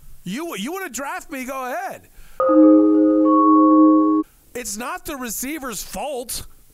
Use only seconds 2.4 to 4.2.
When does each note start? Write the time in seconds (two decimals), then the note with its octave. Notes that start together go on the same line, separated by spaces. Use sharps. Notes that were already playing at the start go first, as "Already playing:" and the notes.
Already playing: C5 D#6
2.49 D#4
2.63 G#4
2.79 D#4
2.94 C5
3.10 D#4
3.24 G#4 C#6
3.40 D#4
3.55 C5
3.70 D#4
3.86 G#4
4.01 D#4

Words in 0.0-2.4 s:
you you want to draft me? Go ahead.